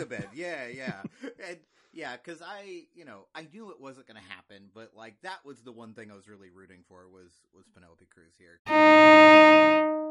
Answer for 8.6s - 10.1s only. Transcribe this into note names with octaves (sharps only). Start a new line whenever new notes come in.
D#4